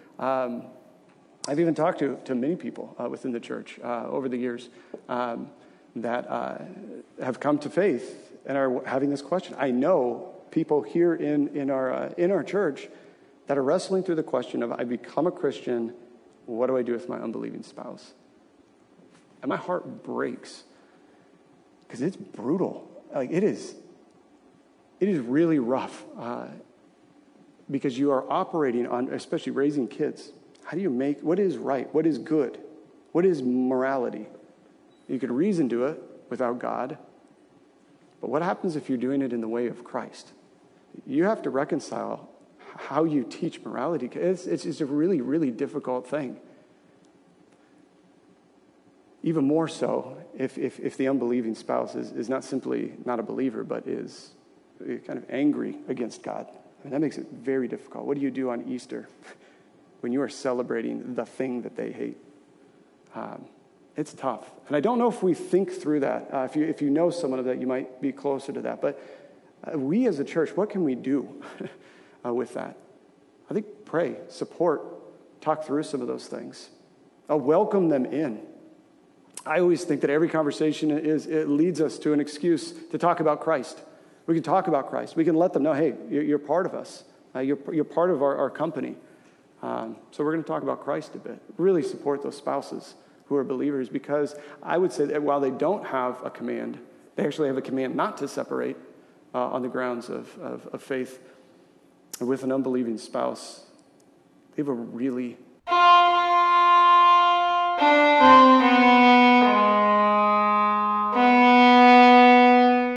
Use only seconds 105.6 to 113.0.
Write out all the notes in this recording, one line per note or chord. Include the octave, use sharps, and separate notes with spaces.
F4
F4
D4
C4
B3
G#3
B3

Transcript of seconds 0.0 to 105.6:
Um, I've even talked to, to many people uh, within the church uh, over the years um, that uh, have come to faith and are having this question. I know people here in, in, our, uh, in our church that are wrestling through the question of I become a Christian, what do I do with my unbelieving spouse? And my heart breaks because it's brutal. Like it is, it is really rough uh, because you are operating on, especially raising kids. How do you make what is right? What is good? What is morality? You could reason to it without God, but what happens if you're doing it in the way of Christ? You have to reconcile how you teach morality. It's, it's just a really, really difficult thing. Even more so if, if, if the unbelieving spouse is, is not simply not a believer, but is kind of angry against God. I mean, that makes it very difficult. What do you do on Easter when you are celebrating the thing that they hate? Um, it's tough. And I don't know if we think through that. Uh, if, you, if you know someone of that, you might be closer to that. But uh, we as a church, what can we do uh, with that? I think pray, support, talk through some of those things. Uh, welcome them in. I always think that every conversation is, it leads us to an excuse to talk about Christ. We can talk about Christ. We can let them know, hey, you're, part of us. Uh, you're, you're part of our, our company. Um, so we're going to talk about Christ a bit. Really support those spouses who are believers because I would say that while they don't have a command, they actually have a command not to separate uh, on the grounds of, of, of faith with an unbelieving spouse. They have a really